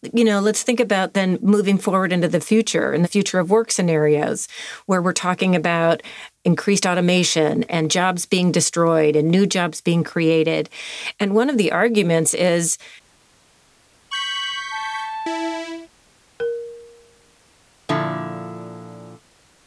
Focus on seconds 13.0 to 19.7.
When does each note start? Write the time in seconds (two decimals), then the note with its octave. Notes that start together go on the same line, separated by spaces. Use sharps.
14.11 C#6 G6 B6 F#7
14.71 A5
15.26 E4
16.40 A#4
17.89 A#2 D3 F3 E4